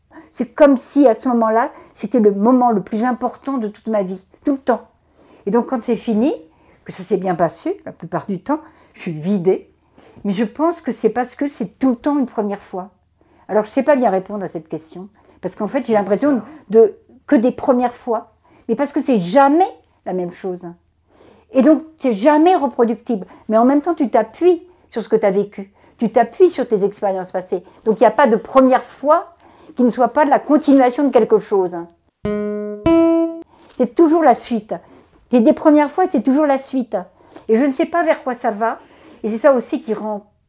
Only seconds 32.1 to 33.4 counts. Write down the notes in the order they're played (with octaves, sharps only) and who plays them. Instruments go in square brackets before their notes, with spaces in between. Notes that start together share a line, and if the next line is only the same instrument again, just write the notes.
[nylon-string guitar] G#3
E4